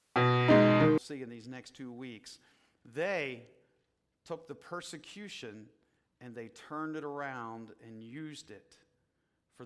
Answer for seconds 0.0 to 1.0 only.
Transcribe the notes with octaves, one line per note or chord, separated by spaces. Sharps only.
B2
G#3 D#4
D#3